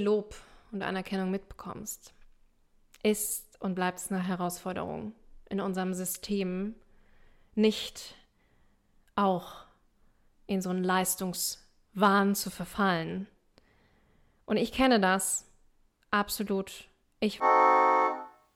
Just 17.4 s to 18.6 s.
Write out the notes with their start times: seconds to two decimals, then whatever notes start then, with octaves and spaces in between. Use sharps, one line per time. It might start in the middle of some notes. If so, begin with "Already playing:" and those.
Already playing: C4 D#4 F#4 A4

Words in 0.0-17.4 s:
Lob und Anerkennung mitbekommst, ist und bleibt es eine Herausforderung in unserem System, nicht auch in so einen Leistungswahn zu verfallen, und ich kenne das absolut. Ich